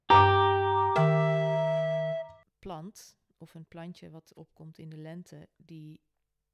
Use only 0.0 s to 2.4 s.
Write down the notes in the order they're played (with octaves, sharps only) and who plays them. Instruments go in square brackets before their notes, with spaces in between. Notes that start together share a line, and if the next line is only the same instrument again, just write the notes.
[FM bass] G2 [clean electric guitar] G4 [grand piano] A#5 D6
[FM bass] D#3 [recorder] E5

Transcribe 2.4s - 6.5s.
plant of een plantje wat opkomt in de lente, die